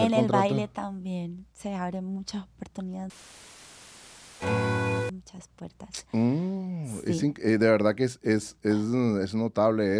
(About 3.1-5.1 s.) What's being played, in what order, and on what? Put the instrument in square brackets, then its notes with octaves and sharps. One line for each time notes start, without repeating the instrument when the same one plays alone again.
[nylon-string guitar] F#2 A2 [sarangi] B4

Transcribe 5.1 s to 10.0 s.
muchas puertas. Mm, eh, de verdad que es, es, es, es, notable